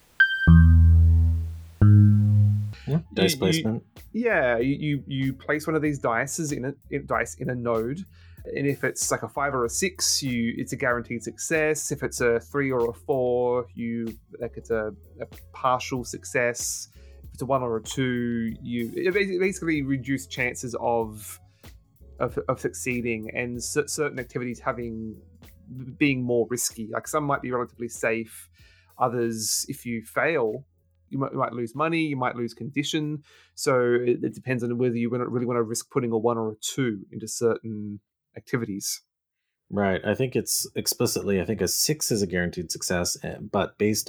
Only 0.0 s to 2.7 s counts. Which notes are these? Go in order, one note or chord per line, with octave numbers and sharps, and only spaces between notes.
G6
E2
G#2